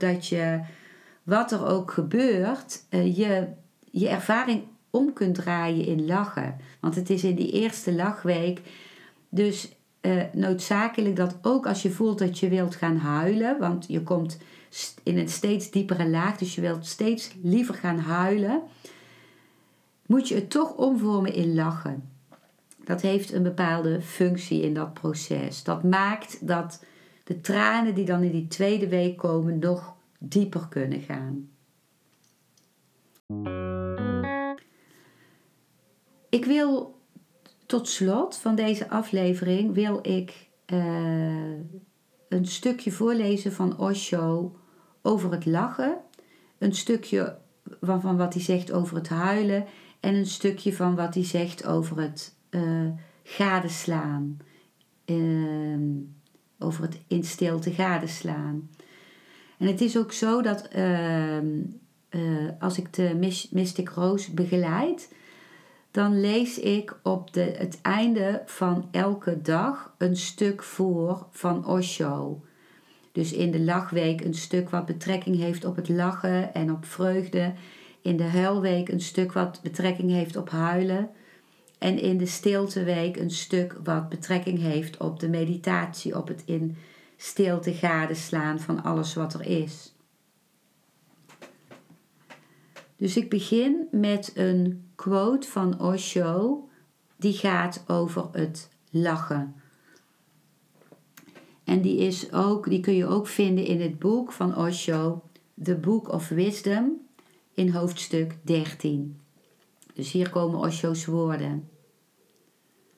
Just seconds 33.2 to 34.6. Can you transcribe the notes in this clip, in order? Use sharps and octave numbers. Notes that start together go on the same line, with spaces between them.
G#2
F#2 F#3
G#2 B3
F#2
C#4